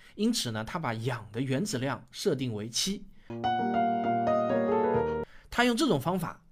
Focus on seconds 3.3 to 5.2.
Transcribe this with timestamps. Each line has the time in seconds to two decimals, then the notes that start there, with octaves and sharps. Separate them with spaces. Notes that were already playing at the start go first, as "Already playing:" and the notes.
Already playing: A#2
3.44 F#5
3.59 G3 A#3
3.74 F5
4.04 A#2 F5
4.27 D#5
4.49 G3 A#3 C#5
4.68 G#4
4.72 A4
4.83 B4
4.94 D#2 A#4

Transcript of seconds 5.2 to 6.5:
他用这种方法。